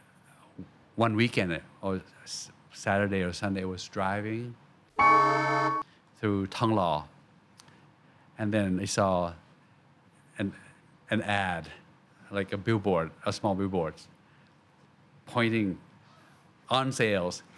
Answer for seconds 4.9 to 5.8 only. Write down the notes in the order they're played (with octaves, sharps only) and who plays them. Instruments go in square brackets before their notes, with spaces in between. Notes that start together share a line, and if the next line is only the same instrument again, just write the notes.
[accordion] C#3 D#4 A4 [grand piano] G#5 C#6 C#7